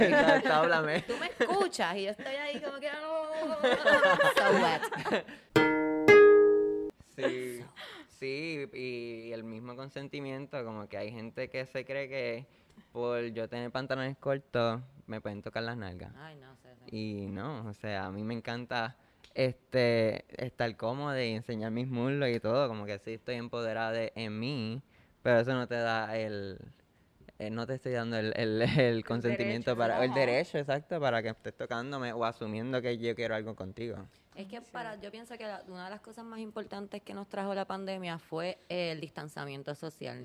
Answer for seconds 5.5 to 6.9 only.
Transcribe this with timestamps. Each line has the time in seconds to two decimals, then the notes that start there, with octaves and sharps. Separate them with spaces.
5.56 D#3
6.08 G#4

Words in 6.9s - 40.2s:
Sí, sí, y, y el mismo consentimiento, como que hay gente que se cree que por yo tener pantalones cortos me pueden tocar las nalgas. Ay, no sé. sí. Y no, o sea, a mí me encanta este estar cómodo y enseñar mis muslos y todo, como que sí estoy empoderada de, en mí, pero eso no te da el, eh, no te estoy dando el, el, el consentimiento derecho. para, el derecho, exacto, para que estés tocándome o asumiendo que yo quiero algo contigo. Es que para, yo pienso que la- una de las cosas más importantes que nos trajo la pandemia fue el distanciamiento social.